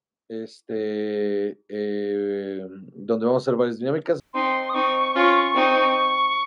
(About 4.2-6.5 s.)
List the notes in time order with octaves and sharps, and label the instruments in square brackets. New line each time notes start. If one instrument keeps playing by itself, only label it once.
[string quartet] C4 D#4 [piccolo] C6
[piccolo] D#6
[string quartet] C4 D#4 [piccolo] C#6
[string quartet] C#4 F4
C4 D#4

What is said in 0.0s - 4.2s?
este, eh, donde vamos a hacer varias dinámicas.